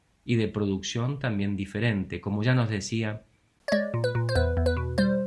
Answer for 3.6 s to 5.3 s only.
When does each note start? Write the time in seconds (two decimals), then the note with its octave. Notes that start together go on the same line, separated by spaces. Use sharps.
3.68 C#5
3.72 G#3 D5
3.94 A#2
4.04 B4
4.15 A#2
4.29 C5
4.35 E2 B4
4.57 E2
4.66 B4
4.77 B2
4.98 G3 C5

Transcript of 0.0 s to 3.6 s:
y de producción también diferente, como ya nos decía